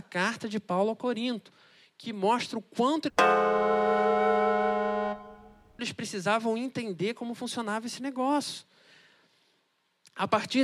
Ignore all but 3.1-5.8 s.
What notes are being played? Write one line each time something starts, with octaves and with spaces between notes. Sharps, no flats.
F3 G#3 A4 F#5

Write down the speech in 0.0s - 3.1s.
carta de Paulo ao Corinto, que mostra o quanto